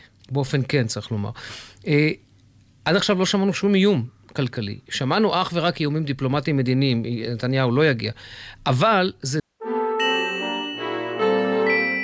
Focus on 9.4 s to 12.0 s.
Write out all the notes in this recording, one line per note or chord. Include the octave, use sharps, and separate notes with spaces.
A#3 B3 G4 A4
F#3 C4 G4 A#6 E7 F#7
G3 A#3 D4
A#2 E4 F#4 G#4
G3 C4 A4
B6 D7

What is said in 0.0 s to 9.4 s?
באופן כן צריך לומר. אה, עד עכשיו לא שמענו שום איום כלכלי. שמענו אך ורק איומים דיפלומטיים מדיניים, נתניהו לא יגיע. אבל זה